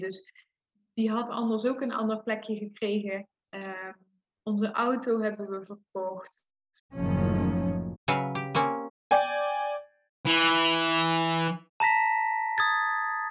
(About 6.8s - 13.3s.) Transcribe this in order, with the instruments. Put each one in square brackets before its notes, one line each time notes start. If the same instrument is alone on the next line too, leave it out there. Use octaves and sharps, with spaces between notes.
[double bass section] F#1 A2 D#3 F3 C#4
[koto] C#3 F#3 B4 E5 F5
G4
A#3 C4 C#4
[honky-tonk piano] D5 G5 G#5
[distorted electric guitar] E3
[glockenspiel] A5 A#5 A#6 B6
D#6 G#6 A6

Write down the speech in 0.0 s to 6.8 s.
Dus die had anders ook een ander plekje gekregen. Uh, onze auto hebben we verkocht.